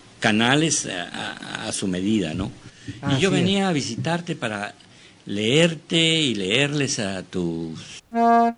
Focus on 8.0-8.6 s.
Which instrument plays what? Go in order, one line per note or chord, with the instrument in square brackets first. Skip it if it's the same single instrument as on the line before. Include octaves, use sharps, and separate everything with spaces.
[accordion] A#3